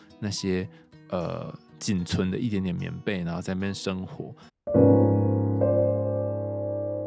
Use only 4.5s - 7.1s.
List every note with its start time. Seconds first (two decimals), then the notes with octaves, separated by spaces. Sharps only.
4.67 D5
4.74 G#2 F3 A#3 C#4 B4 C#5
5.61 C5 D5